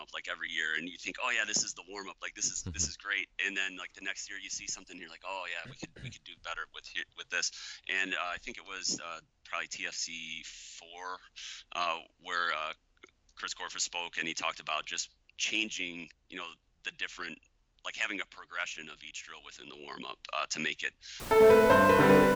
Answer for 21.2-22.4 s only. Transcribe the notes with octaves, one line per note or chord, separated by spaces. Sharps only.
A4
A3 C4
B4
G2 C5
B4
D3 G3 C4
B4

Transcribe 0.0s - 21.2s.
up like every year and you think oh yeah this is the warm up like this is this is great. And then like the next year you see something you're like oh yeah we could we could do better with with this. And uh, I think it was uh, probably TFC four uh, where uh, Chris Korfist spoke and he talked about just changing you know the different like having a progression of each drill within the warm up uh, to make it,